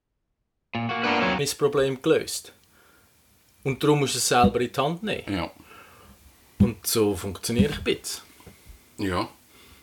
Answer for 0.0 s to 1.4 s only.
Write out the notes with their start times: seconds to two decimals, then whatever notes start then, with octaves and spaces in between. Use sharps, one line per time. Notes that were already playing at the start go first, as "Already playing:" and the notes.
0.75 A#2
0.89 A#3 F#4
1.04 B3 D4 B4 G5 A#5
1.20 F#3 C4 C#5 D6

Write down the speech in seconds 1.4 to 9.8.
ist das Problem gelöst. Und darum musst du es selber in die Hand nehmen. Ja. Und so funktioniere ich ein bisschen. Ja.